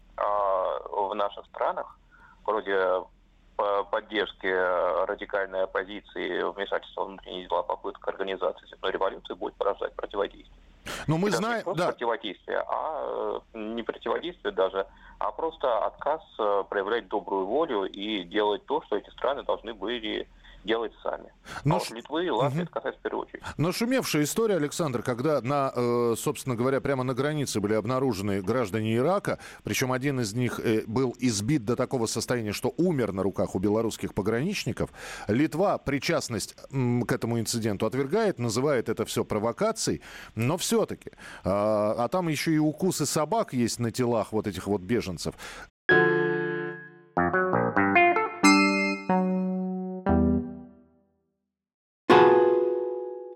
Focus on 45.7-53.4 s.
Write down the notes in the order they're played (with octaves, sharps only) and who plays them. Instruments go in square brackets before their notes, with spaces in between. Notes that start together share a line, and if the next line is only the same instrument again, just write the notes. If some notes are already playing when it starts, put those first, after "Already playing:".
[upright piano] D3 F3 F#4 [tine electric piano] G#6
[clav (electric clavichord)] F2
F#3
A#1
G2
F4
A4
[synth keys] G3 D4 E6 C7 D#7 E7
F#3
E2 G3
[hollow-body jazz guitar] F4 F#4 G#4 B4 F#5 A5